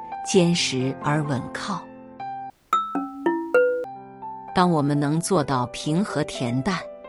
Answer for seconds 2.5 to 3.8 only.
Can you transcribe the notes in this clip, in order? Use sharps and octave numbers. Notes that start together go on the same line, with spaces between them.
E6
C#4
E4
B4